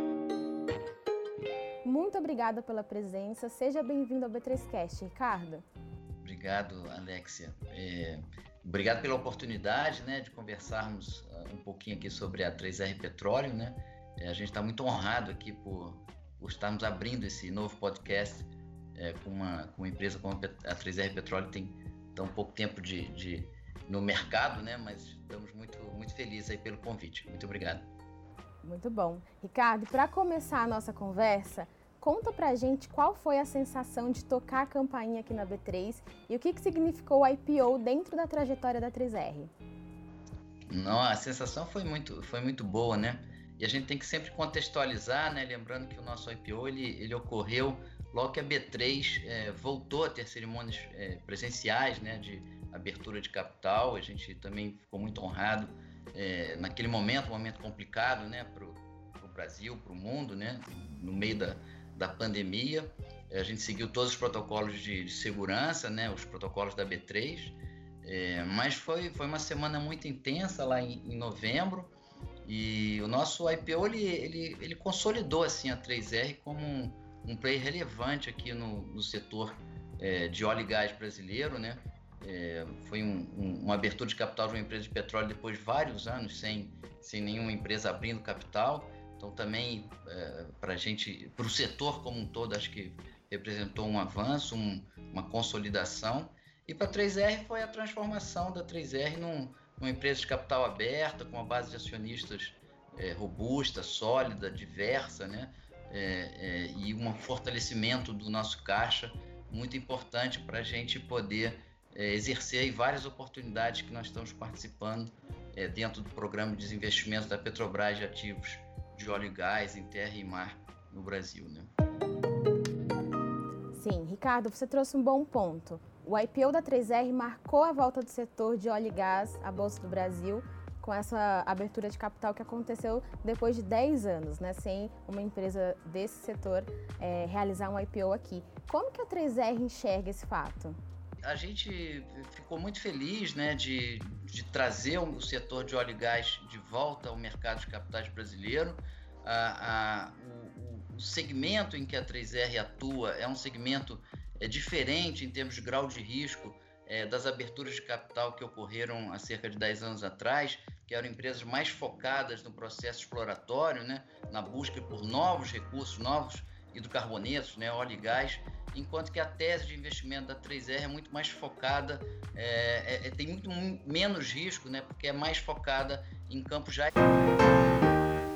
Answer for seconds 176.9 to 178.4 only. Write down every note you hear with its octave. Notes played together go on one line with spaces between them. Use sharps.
C2 A#2 F3 C5 D#5
A#4
C2 A#2 F3 A4 C5
D#2 D#3 D#4 G4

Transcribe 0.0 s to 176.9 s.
Muito obrigada pela presença. Seja bem-vindo ao B3Cast, Ricardo. Obrigado, Alexia. É, obrigado pela oportunidade né, de conversarmos uh, um pouquinho aqui sobre a 3R Petróleo. Né? É, a gente está muito honrado aqui por, por estarmos abrindo esse novo podcast é, com, uma, com uma empresa como a 3R Petróleo tem tão pouco tempo de, de, no mercado, né? Mas estamos muito, muito felizes aí pelo convite. Muito obrigado. Muito bom. Ricardo, para começar a nossa conversa, conta pra gente qual foi a sensação de tocar a campainha aqui na B3 e o que, que significou o IPO dentro da trajetória da 3R. Não, a sensação foi muito, foi muito boa, né? E a gente tem que sempre contextualizar, né? Lembrando que o nosso IPO ele, ele ocorreu logo que a B3 é, voltou a ter cerimônias é, presenciais, né? De abertura de capital. A gente também ficou muito honrado é, naquele momento, um momento complicado, né? Para o Brasil, para o mundo, né? No meio da, da pandemia, a gente seguiu todos os protocolos de, de segurança, né? Os protocolos da B3. É, mas foi, foi uma semana muito intensa lá em, em novembro e o nosso IPO ele, ele, ele consolidou assim a 3R como um, um player relevante aqui no, no setor é, de óleo e gás brasileiro, né? É, foi um, um, uma abertura de capital de uma empresa de petróleo depois de vários anos sem, sem nenhuma empresa abrindo capital. Então também é, para a gente, para o setor como um todo, acho que representou um avanço, um, uma consolidação. E para a 3R foi a transformação da 3R num, uma empresa de capital aberta, com uma base de acionistas é, robusta, sólida, diversa, né? É, é, e um fortalecimento do nosso caixa muito importante para a gente poder é, exercer várias oportunidades que nós estamos participando é, dentro do programa de desinvestimento da Petrobras de ativos de óleo e gás em terra e mar no Brasil. Né? Sim, Ricardo, você trouxe um bom ponto. O IPO da 3R marcou a volta do setor de óleo e gás à Bolsa do Brasil com essa abertura de capital que aconteceu depois de 10 anos, né, sem uma empresa desse setor é, realizar um IPO aqui. Como que a 3R enxerga esse fato? A gente ficou muito feliz né, de, de trazer o setor de óleo e gás de volta ao mercado de capitais brasileiro. A, a, o, o segmento em que a 3R atua é um segmento é diferente em termos de grau de risco é, das aberturas de capital que ocorreram há cerca de 10 anos atrás, que eram empresas mais focadas no processo exploratório, né, na busca por novos recursos, novos hidrocarbonetos, né, óleo e gás, enquanto que a tese de investimento da 3R é muito mais focada, é, é, é, tem muito menos risco, né, porque é mais focada em campos já